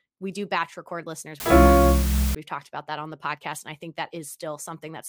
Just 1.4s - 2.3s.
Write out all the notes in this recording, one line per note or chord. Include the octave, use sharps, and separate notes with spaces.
E4
C2 C3 E3 G#3 C#4 F4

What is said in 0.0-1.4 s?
We do batch record listeners.